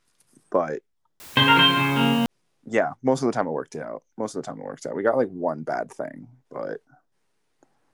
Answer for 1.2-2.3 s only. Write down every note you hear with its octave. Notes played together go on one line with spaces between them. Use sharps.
C#3 C5
A#4
F3 C5
C#3
A#3